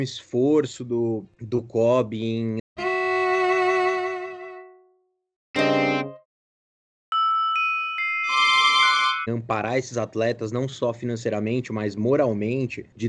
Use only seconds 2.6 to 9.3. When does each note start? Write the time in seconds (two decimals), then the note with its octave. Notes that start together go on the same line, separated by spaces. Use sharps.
2.79 F#4 E5
5.56 G2 C#3 C4 C5 D#5
7.12 E6
7.56 D#7
7.98 C7
8.30 C6 D6
8.83 F#6 C#7